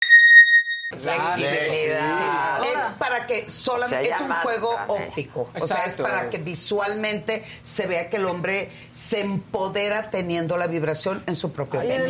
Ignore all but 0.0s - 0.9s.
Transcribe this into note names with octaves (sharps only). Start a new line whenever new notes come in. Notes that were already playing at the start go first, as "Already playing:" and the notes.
A#6